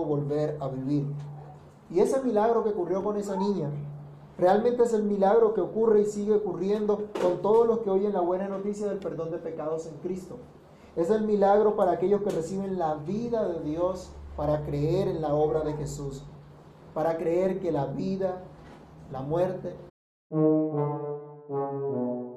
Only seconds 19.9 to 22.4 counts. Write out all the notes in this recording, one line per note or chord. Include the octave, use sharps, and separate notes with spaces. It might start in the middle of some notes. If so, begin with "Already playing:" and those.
D#3
D3
C#3
B2